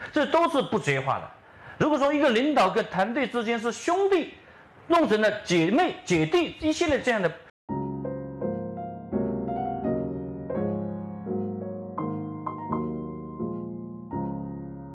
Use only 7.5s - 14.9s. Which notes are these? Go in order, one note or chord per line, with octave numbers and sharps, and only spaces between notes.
C#2 C#3 F#3 A#5
C5
G#2 F3 A#3 C5
F5
C#2 C3 F#3 A#3 C#5
F5
F#5
F5
D#2 C#3 F#3 A#3 D#5
C5
G#2 F3 G#3 C#5
G#2 F#3 A#3
C#5
G#2 D#3 A#3 C6
C6
A#5
D#2 D#3 F#3 A#3 C6
A#2 F3 G#3
C#2 C#3 F3 A#5